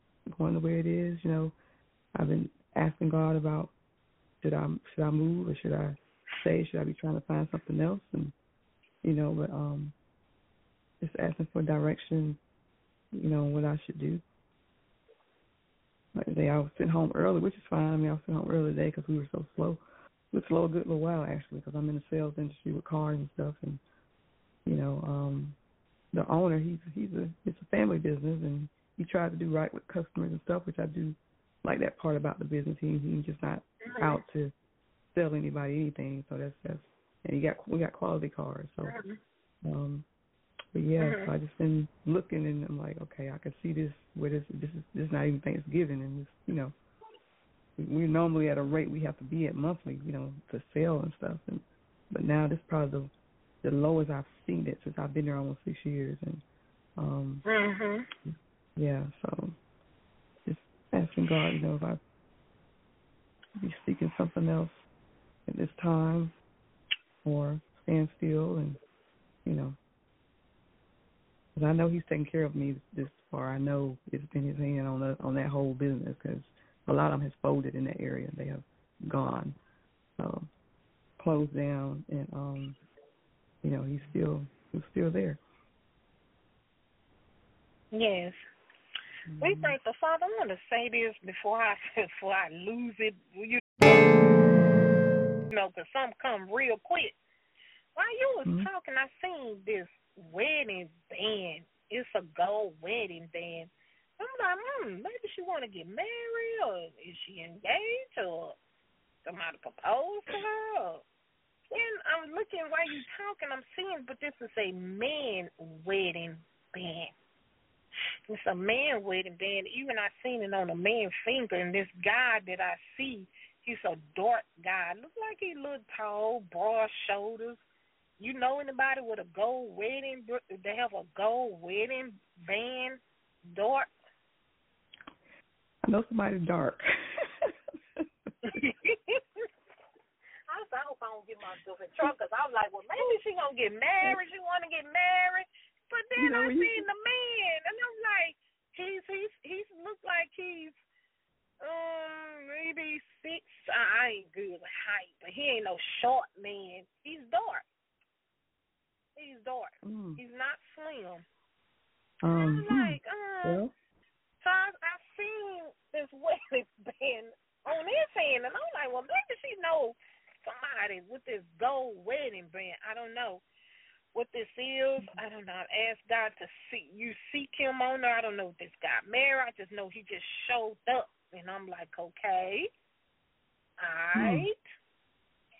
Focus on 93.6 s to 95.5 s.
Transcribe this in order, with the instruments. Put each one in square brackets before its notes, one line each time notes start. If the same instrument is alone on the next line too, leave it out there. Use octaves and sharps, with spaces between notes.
[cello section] A#2 F3 G#3 [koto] D3 [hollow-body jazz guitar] A3 G#4 [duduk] C5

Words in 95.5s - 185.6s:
know, 'cause some come real quick. While you was Mhm. talking, I seen this wedding band. It's a gold wedding band. I'm like, hmm, maybe she want to get married, or is she engaged, or somebody proposed to her. Or, then I'm looking while you talking, I'm seeing, but this is a man wedding band. It's a man wedding band. Even I seen it on a man finger, and this guy that I see, he's a dark guy. Looks like he look tall, broad shoulders. You know anybody with a gold wedding? They have a gold wedding band, dark. I know somebody dark. I I hope I don't get myself in trouble because I was like, well, maybe she gonna get married. She want to get married, but then You know, I you- seen the man, and I'm like, he's he's he's looked like he's um maybe six. I ain't good with height, but he ain't no short man. He's dark. He's dark. Mm. He's not slim. Um, I'm hmm. like, uh, well, so I, I seen this wedding band on his hand, and I'm like, well, maybe she know somebody with this gold wedding band. I don't know what this is. I don't know. I asked God to see you seek him on there. I don't know if this got married. I just know he just showed up, and I'm like, okay, all right.